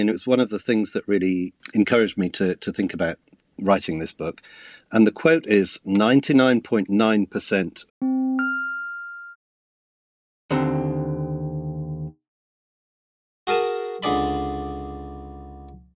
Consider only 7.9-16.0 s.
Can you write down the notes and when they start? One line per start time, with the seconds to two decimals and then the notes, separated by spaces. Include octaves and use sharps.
8.02 C4
8.39 F6
10.50 D#2 D3 C4
13.47 F#4 G#4 A#4 G#5 A5
14.03 C#2 D3 G#4 D5 B5